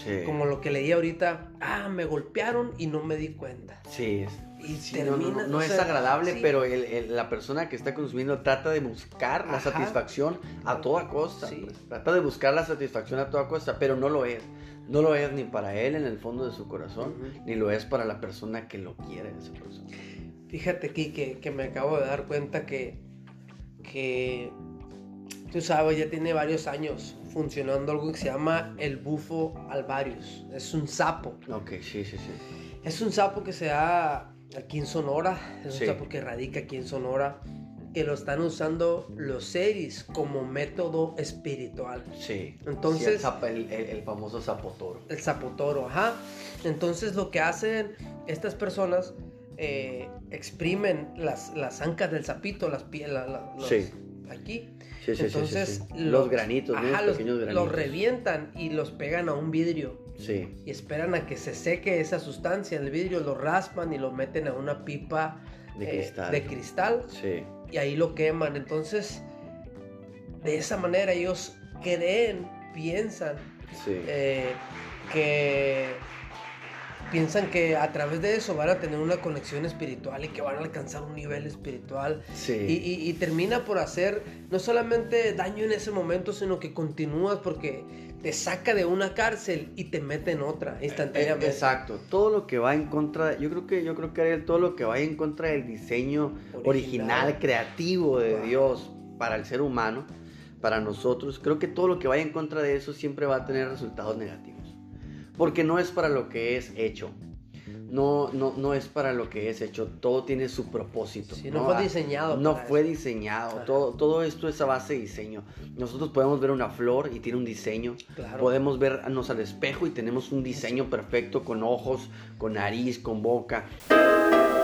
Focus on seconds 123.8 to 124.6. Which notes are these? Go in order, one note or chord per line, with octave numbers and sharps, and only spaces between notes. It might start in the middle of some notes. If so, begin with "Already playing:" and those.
E4 G#4 C5 D#5
G4 E5